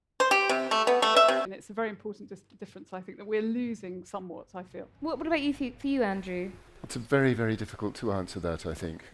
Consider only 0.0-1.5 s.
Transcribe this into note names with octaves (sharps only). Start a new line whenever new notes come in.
C5
G4
C3
A3
B3
A3
E5
C3